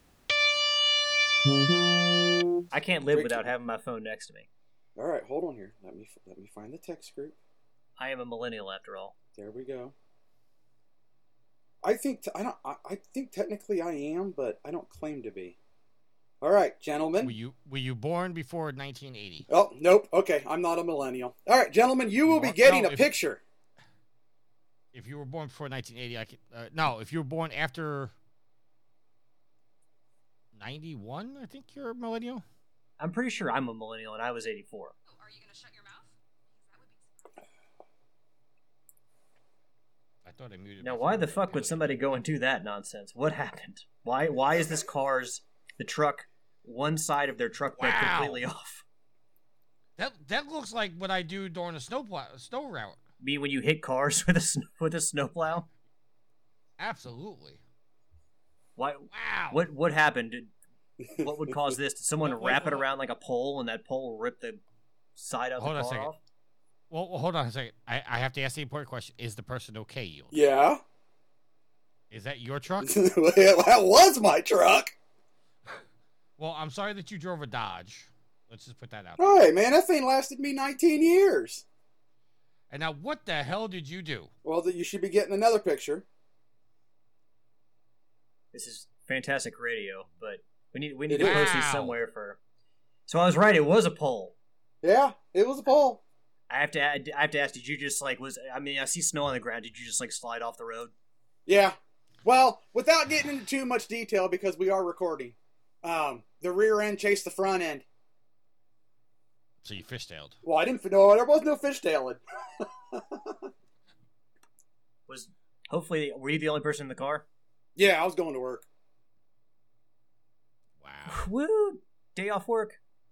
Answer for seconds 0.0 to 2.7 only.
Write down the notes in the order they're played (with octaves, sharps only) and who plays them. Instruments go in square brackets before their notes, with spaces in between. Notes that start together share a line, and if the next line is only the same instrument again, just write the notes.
[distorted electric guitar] D5
[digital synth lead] C#3
F3